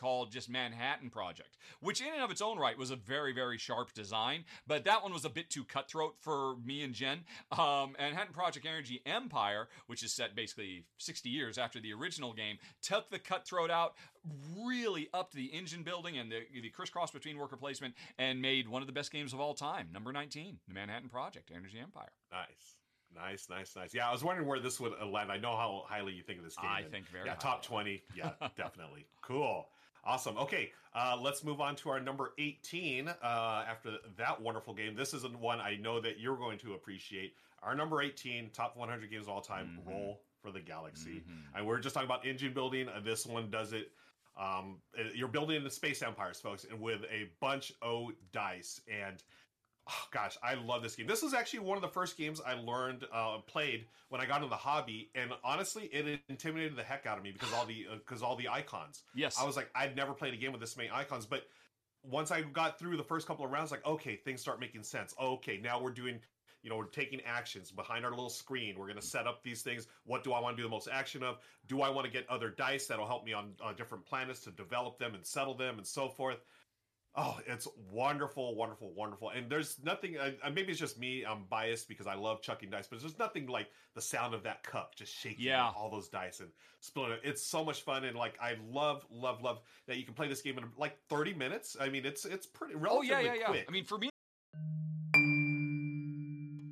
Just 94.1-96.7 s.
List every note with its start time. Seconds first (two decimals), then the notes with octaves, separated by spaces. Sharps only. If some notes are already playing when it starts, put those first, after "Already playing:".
94.53 D#3
95.14 D3 D4 D7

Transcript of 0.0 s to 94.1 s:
called just Manhattan Project, which in and of its own right was a very, very sharp design, but that one was a bit too cutthroat for me and Jen. Um, Manhattan Project Energy Empire, which is set basically 60 years after the original game, took the cutthroat out, really upped the engine building and the, the crisscross between worker placement, and made one of the best games of all time. Number 19, The Manhattan Project, Energy Empire. Nice. Nice, nice, nice. Yeah, I was wondering where this would land. I know how highly you think of this game. I and, think very. Yeah, top twenty. Yeah, definitely. Cool. Awesome. Okay, uh, let's move on to our number 18. Uh, after that wonderful game, this is one I know that you're going to appreciate. Our number 18, top 100 games of all time, mm-hmm. Roll for the Galaxy. Mm-hmm. And we're just talking about engine building. Uh, this one does it. Um, uh, you're building the space empires, folks, and with a bunch of dice. And Oh, gosh, I love this game. This was actually one of the first games I learned uh, played when I got into the hobby, and honestly, it intimidated the heck out of me because all the because uh, all the icons. Yes, I was like, I'd never played a game with this many icons, but once I got through the first couple of rounds, like, okay, things start making sense. Okay, now we're doing you know, we're taking actions behind our little screen. We're going to set up these things. What do I want to do the most action of? Do I want to get other dice that'll help me on, on different planets to develop them and settle them and so forth? Oh, it's wonderful, wonderful, wonderful. And there's nothing, uh, uh, maybe it's just me, I'm biased because I love chucking dice, but there's nothing like the sound of that cup just shaking yeah. all those dice and splitting it. It's so much fun. And like, I love, love, love that you can play this game in like 30 minutes. I mean, it's it's pretty relatively Oh, yeah, yeah, quick, yeah. I mean, for me